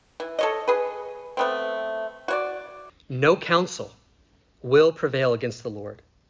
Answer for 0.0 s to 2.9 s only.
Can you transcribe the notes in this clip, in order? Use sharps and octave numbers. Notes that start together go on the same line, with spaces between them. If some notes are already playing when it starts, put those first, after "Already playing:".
E3
A4 C#5 D#5
G#4 B4
A3 B3 C4
F#4 C#5 D5